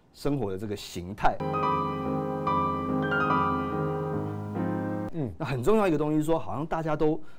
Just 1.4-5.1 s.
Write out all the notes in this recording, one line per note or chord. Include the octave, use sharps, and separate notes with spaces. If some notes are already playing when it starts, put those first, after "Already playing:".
Already playing: F2 D#3 G#3 C4 G5 B5
D#6
F2 B5 D6
D#3 G#3 C4
F2 B5 D6
D#3 G#3 C4
G6
F6
D#6
F2 B5 D6
D#3 G#3 C4
G#2
F3 C4 D#4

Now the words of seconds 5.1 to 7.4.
嗯嗯，那很重要一个东西是说，好像大家都